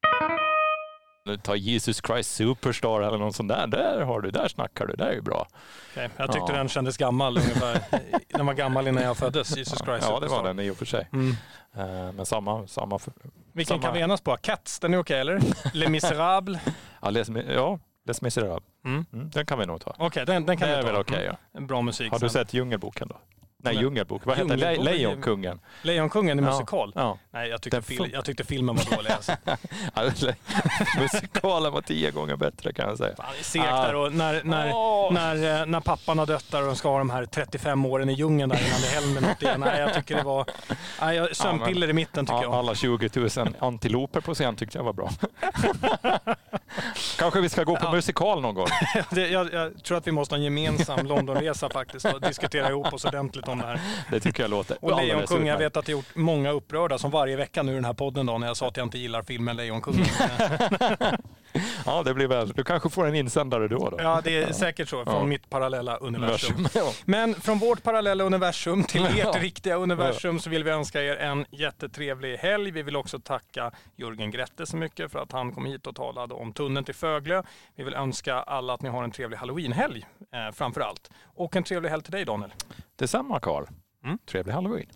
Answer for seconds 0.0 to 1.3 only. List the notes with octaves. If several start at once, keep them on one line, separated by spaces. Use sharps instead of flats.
D#5
B4
D#4
E4
D#5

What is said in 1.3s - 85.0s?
du tar Jesus Christ Superstar eller någon sån där. Där har du, där snackar du. Det är ju bra. Okay. Jag tyckte ja. den kändes gammal ungefär. den var gammal innan jag föddes, Jesus Christ Ja, det var den i och för sig. Mm. Uh, men samma... samma Vilken samma... kan vi enas på? Cats, den är okej okay, eller? Les Misérables? ja, Les, ja, Les Misérables. Mm. Mm, den kan vi nog ta. Okej, okay, den, den kan det vi ta. Väl okay, ja. Mm. Bra musik. Har du sett Djungelboken då? Nej, Djungelbok. Vad heter den? Lejonkungen. Lejonkungen i musikal? Ja. Nej, jag tyckte, fil jag tyckte filmen var dålig alltså. Musikalen var tio gånger bättre kan jag säga. Fan, segt där och när, när, oh. när, eh, när pappan har dött där och de ska ha de här 35 åren i djungeln där innan det händer något igen. Nej, jag tycker det var... Nej, sömnpiller ja, i mitten tycker jag. Alla 20 000 antiloper på scen tyckte jag var bra. Kanske vi ska gå på ja. musikal någon gång? jag, jag, tror att vi måste ha en gemensam Londonresa faktiskt och diskutera ihop oss ordentligt om det här. Det tycker jag låter Och Lejonkung, jag vet att det gjort många upprörda som varje vecka nu i den här podden då när jag sa att jag inte gillar filmen Lejonkungen. ja, det blir väl. Du kanske får en insändare då. då. Ja, det är ja. säkert så. Från ja. mitt parallella universum. Ja. Men från vårt parallella universum till ert riktiga universum så vill vi önska er en jättetrevlig helg. Vi vill också tacka Jörgen Grette så mycket för att han kom hit och talade om tunneln till Föglö. Vi vill önska alla att ni har en trevlig halloweenhelg eh, framför allt. Och en trevlig helg till dig Daniel. Detsamma Karl. Mm. Trevlig halloween.